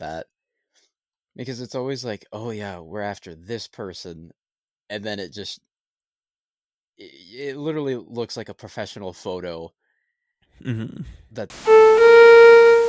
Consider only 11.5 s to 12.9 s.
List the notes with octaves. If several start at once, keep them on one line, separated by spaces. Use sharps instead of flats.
A4
A#4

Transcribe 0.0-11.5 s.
that because it's always like oh yeah we're after this person and then it just it, it literally looks like a professional photo Mm-hmm. that